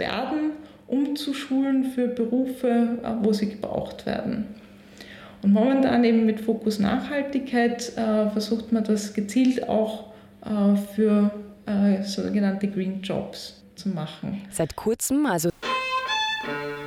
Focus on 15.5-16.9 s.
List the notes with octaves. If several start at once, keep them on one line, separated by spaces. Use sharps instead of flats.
C5
A5
D3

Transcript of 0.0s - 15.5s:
werden, umzuschulen für Berufe, äh, wo sie gebraucht werden. Und momentan eben mit Fokus Nachhaltigkeit äh, versucht man das gezielt auch äh, für äh, sogenannte Green Jobs zu machen. Seit kurzem, also